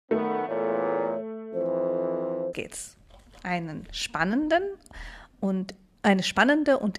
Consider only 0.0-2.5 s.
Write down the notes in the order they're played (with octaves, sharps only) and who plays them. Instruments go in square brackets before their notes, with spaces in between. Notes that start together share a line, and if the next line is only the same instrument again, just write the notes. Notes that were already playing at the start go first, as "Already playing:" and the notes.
[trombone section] F#2 D#3 B3 [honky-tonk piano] A3
[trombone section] E2 A#2 [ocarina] C#5
[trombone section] F2 E3 [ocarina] C5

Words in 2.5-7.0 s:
geht's. Einen spannenden und eine spannende und